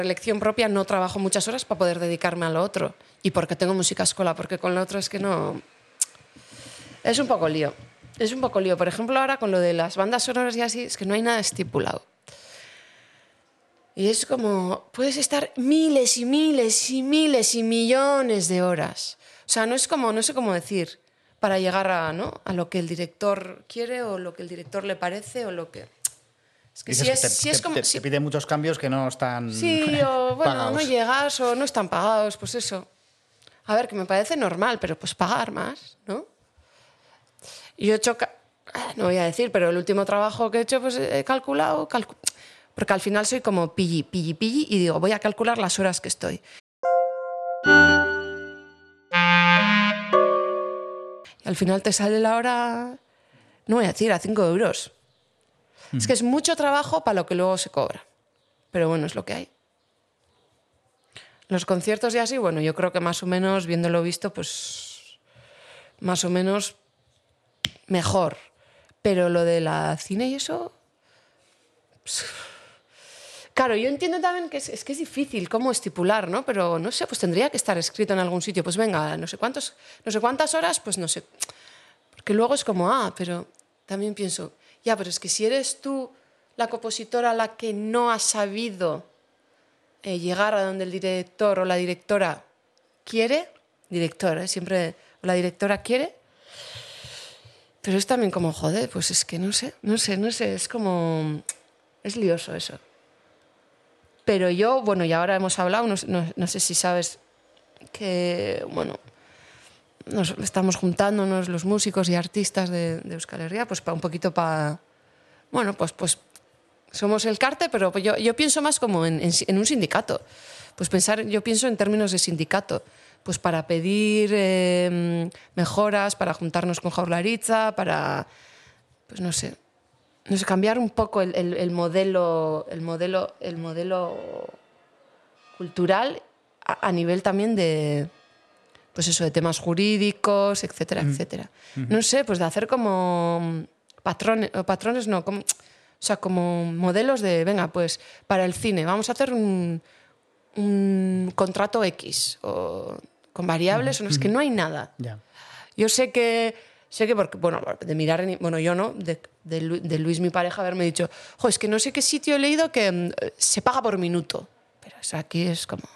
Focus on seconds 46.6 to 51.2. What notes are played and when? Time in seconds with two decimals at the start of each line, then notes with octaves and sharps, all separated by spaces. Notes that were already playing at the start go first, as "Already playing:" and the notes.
46.83 C5 F5
47.65 E2 D4 G4 F#6
49.13 F3
49.57 G#3
50.13 F#4 C5 D5 D#5 C#6 D6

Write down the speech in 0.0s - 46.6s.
elección propia no trabajo muchas horas para poder dedicarme a lo otro. Y porque tengo música escola, porque con lo otro es que no... Es un poco lío. Es un poco lío. Por ejemplo, ahora con lo de las bandas sonoras y así, es que no hay nada estipulado. Y es como, puedes estar miles y miles y miles y millones de horas. O sea, no es como, no sé cómo decir, para llegar a, ¿no? a lo que el director quiere o lo que el director le parece o lo que... Es que Dices si que es, te, si es como... te- si- te pide muchos cambios que no están Sí, o bueno, pagados. no llegas o no están pagados, pues eso. A ver, que me parece normal, pero pues pagar más, ¿no? Y yo he hecho, ah, no voy a decir, pero el último trabajo que he hecho, pues he calculado, calcu- porque al final soy como pilli, pilli, pilli, y digo, voy a calcular las horas que estoy.